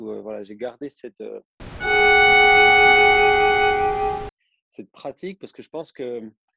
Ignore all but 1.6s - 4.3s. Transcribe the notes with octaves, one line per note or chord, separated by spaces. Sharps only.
G4 G#4 F#5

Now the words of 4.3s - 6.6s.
cette pratique parce que je pense que